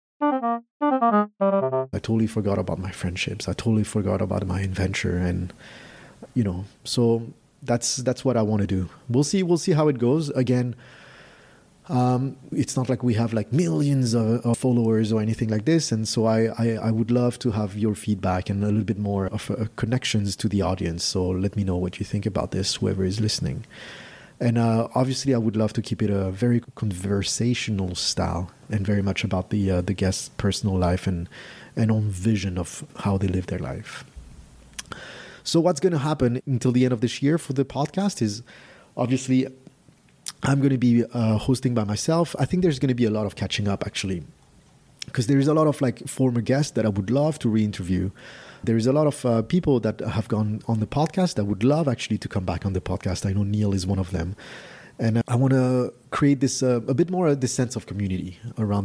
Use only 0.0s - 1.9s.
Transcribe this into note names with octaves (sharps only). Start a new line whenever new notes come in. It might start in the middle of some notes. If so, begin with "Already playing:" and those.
D4
C4
A#3
D4
C4
A#3
G#3
G3
G3
C3
C3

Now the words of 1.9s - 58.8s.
I totally forgot about my friendships. I totally forgot about my adventure, and you know, so that's that's what I want to do. We'll see. We'll see how it goes. Again um, it's not like we have like millions of, of, followers or anything like this. And so I, I, I, would love to have your feedback and a little bit more of uh, connections to the audience. So let me know what you think about this, whoever is listening. And uh, obviously, I would love to keep it a very conversational style and very much about the uh, the guest's personal life and and own vision of how they live their life. So, what's going to happen until the end of this year for the podcast is obviously I'm going to be uh, hosting by myself. I think there's going to be a lot of catching up actually, because there is a lot of like former guests that I would love to re-interview. There is a lot of uh, people that have gone on the podcast that would love actually to come back on the podcast. I know Neil is one of them, and I want to create this uh, a bit more this sense of community around